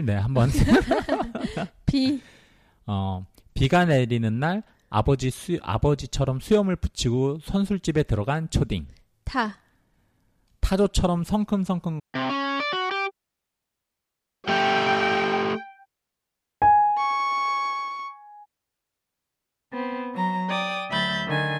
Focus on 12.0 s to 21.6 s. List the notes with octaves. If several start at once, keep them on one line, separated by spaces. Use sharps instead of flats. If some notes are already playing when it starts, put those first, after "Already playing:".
C3
C#4
D5
F#4
G4
A3 G4 G5
G#5
C#6
B3 C4
F#3 A#5
D5 G5 D#6
D2 F#3 E5 B5 G6 A6
D3 D#3 G#5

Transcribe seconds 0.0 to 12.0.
네 한번 비, 어, 비가 내리는 날 아버지 수 아버지처럼 수염을 붙이고 선술집에 들어간 초딩 타, 타조처럼 성큼성큼